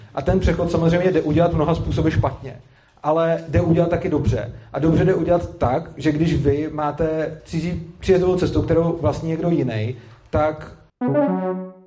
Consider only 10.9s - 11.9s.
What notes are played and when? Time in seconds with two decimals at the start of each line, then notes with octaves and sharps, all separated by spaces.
11.01 B3
11.08 C#3
11.14 D4
11.21 C#4
11.28 F#3